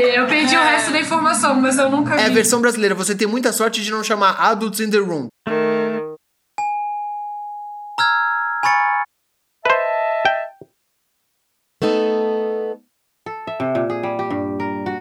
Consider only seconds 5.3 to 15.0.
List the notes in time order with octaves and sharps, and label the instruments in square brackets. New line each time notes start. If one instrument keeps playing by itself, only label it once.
[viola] D#3 [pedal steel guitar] A3
[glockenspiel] G#5
A#5 E6 F6 G#6
G#5 B5 C#6 A6 C#7
[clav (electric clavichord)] B4 C5 [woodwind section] D#5 E5 A5
[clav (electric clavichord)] G5
[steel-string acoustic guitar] A3 B3 D#4 A4
[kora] A4
E5
C3
A#2
G#4
G3
G4
G2
A#4
F#4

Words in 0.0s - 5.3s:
Eu perdi o resto da informação, mas eu nunca vi. É a versão brasileira. Você tem muita sorte de não chamar Adults in the Room.